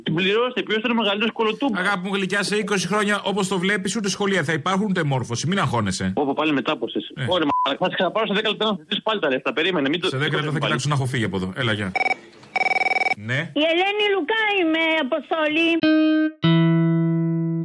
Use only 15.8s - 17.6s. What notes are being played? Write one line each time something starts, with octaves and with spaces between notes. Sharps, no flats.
D#4
E3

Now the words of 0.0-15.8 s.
Συμπληρώστε, ποιος ήταν ο μεγαλύτερος κολοτούμπος. Αγάπη μου γλυκιά σε 20 χρόνια, όπως το βλέπεις, ούτε σχολεία θα υπάρχουν ούτε μόρφωση. Μην αγχώνεσαι. Όπω πάλι μετάποση. Ε. Ωραία, μα θα σε ξαναπάρω σε 10 λεπτά να ζητήσω πάλι τα λεφτά. Περίμενε, μην το. Σε 10 λεπτά θα κοιτάξω να έχω φύγει από εδώ. Έλα, γεια. Ναι. Η Ελένη Λουκά είμαι, Αποστολή.